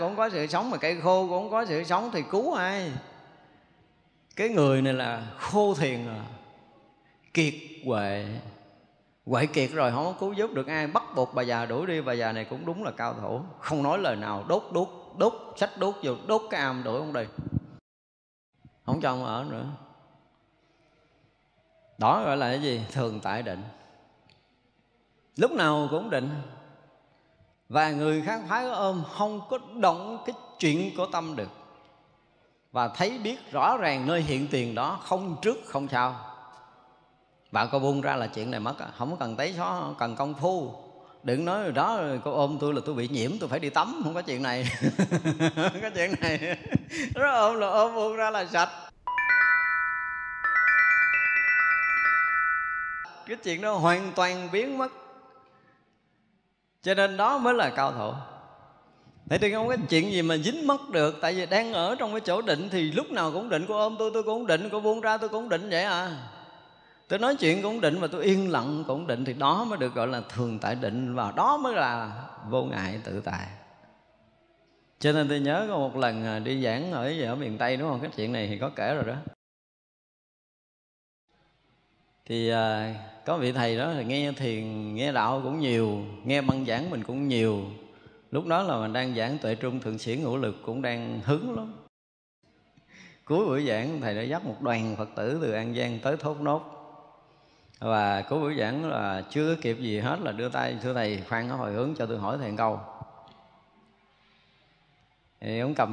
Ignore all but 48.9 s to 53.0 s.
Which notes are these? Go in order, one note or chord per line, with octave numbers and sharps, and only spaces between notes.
B5
A6 D7
F#6 B6
E6 A6
E6 A6
F#6 B6
A6 D7
F#6 B6
A6 D7
A6 D7
B6 E7
A6 D7
B6 E7
F#6 B6
E6 A6
A6 D7
B6
D7
F#6 B6
E6 A6
F#6